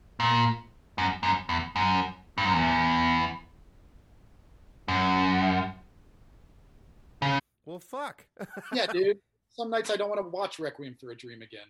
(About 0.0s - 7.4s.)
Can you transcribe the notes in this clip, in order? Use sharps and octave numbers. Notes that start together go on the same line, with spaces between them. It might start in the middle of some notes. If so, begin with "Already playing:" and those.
A#2
F#2
F#2
E2
F#2
G2
F#2
E2
F#2
C#3